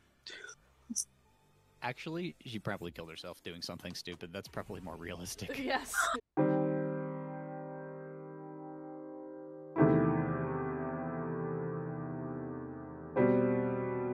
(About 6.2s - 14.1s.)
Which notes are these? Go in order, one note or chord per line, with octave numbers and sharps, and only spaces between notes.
D#3 G3 C4
E2 C3 D#3 A3 E4
B2 G3 C4